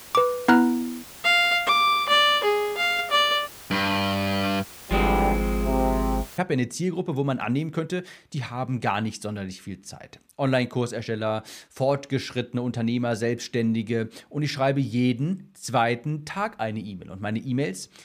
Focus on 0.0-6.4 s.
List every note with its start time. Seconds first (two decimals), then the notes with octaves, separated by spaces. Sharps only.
0.15 B4 D6
0.48 B3 E4 A#5 F6 F#6
1.24 F5
1.67 D6
2.09 D5
2.43 G#4
2.77 F5
3.10 D5
3.71 G2
4.91 G#1 D3 E3 F3 G3 G#3 C4
5.63 C3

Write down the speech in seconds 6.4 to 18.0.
habe ja eine Zielgruppe, wo man annehmen könnte, die haben gar nicht sonderlich viel Zeit. Online-Kursersteller, fortgeschrittene Unternehmer, Selbstständige. Und ich schreibe jeden zweiten Tag eine E-Mail. Und meine E-Mails,